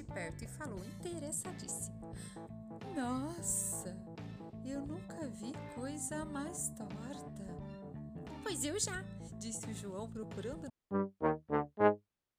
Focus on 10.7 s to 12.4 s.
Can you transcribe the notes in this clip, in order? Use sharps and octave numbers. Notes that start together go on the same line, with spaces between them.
G2 G3
D#2 D#3
D2 D3
G#2 G#3